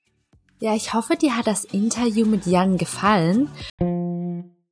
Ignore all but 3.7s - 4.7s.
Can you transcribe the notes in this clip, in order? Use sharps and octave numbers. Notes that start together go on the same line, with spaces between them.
F3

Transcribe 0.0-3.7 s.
Ja, ich hoffe, dir hat das Interview mit Jan gefallen.